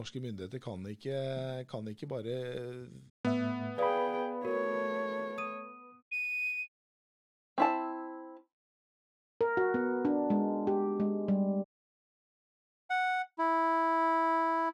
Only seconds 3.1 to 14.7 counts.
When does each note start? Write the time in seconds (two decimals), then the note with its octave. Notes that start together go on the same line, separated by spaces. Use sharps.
3.25 A2 A3 B3 E5
3.78 G#4 B4 D5 F5 G5 B5 D#6
4.45 A3 F#4 A#4 C#5
5.38 D#6 D#7
6.11 D#7
7.58 C4 E4 A5
9.41 A#4
9.57 F#4
9.74 B3
10.05 D4
10.30 G#3
10.67 G4
11.00 G#3
11.28 G3
12.90 F#5
13.38 E4